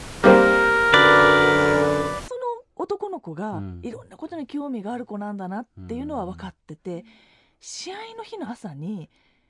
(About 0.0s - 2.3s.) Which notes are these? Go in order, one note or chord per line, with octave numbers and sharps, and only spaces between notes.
G3 A#3 C4 A#4
F#2 D3 B4 D5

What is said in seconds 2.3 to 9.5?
男の子がうん。いろんなことに興味がある子なんだなっていうのは分かってて、試合の日の朝に